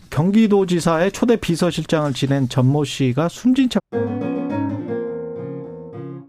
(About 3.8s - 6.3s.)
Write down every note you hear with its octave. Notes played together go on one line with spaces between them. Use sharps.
G#2 A#3 C4
B3 C#4
F3 B3 C#4
B3 C#4
G#2 C#4 D#4
C4 D4
F3
A#3 C4
E2
C#3 F3
E2
C#3 F3